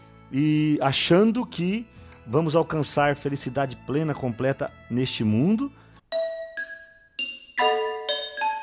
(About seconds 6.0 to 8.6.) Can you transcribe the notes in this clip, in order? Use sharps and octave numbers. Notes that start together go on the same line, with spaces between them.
E5
G#6
F7
A4 D#5 F#5 B5 A6 B6
D5 G7
A5 G#6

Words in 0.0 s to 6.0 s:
E achando que vamos alcançar felicidade plena, completa neste mundo